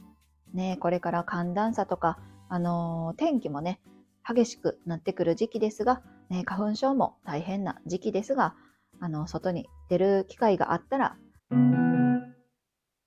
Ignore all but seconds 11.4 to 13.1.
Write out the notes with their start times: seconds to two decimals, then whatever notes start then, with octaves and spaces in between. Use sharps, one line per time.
11.52 C#3 B3
11.72 E3 B3
11.93 C#2 B3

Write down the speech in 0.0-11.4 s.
ねこれから寒暖差とか、あのー天気もね、激しくなってくる時期ですが、ね、花粉症も大変な時期ですが、あの、外に出る機会があったら、